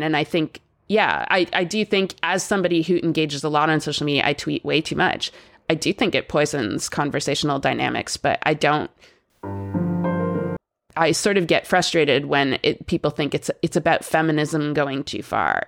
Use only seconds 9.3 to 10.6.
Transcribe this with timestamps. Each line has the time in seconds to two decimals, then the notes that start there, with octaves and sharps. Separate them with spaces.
9.43 G2
9.74 D3 F3
10.04 G2 C5
10.19 A#4
10.34 D3 F3 A#4